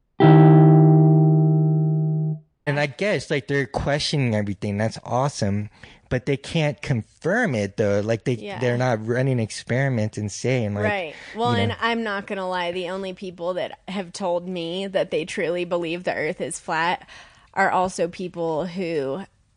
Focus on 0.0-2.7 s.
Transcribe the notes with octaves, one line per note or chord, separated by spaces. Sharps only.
D#3 E4 G4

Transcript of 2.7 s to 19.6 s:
and i guess like they're questioning everything. That's awesome. But they can't confirm it though. Like they Yeah. they're not running experiments and saying like right. Well, you know, and I'm not going to lie, the only people that have told me that they truly believe the earth is flat are also people who